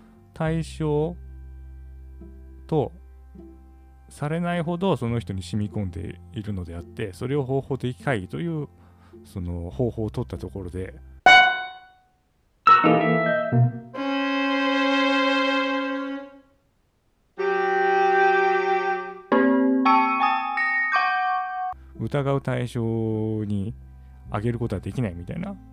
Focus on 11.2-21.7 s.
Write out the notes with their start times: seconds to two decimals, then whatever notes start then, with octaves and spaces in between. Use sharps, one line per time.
11.26 F#5
12.67 F#4 A#4 E6
12.84 E3 A#3 D#4 G4 A4
13.01 E5
13.25 D#5 G6
13.52 B2 A#3
13.96 C#4 C5
17.38 F#3 G4
19.32 A#3 C4 G4
19.85 G5 A5 C#6 E6 C#7 D#7
20.20 G5 G#5 D#6
20.57 D#6 A#6 C#7
20.92 F#5 C#6 D6 G6